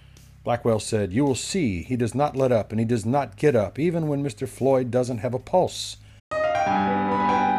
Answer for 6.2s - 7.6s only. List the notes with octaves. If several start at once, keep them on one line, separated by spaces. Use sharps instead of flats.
D#5
F5
G5
G2 G#5
B3
B3 B5
G#5
B3 G5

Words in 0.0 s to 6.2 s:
Blackwell said, You will see he does not let up and he does not get up, even when Mr. Floyd doesn't have a pulse.